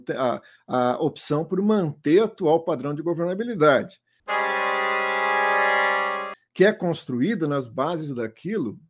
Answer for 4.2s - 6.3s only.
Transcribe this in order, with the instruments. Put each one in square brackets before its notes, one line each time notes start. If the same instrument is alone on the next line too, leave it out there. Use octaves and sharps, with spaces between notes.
[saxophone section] G3 G#3 C#4 G#4 C5 D5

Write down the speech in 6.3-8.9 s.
que é construída nas bases daquilo